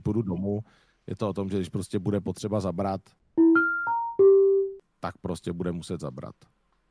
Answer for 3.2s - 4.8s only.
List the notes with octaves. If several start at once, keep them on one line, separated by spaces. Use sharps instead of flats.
E4
F6
A#5
G4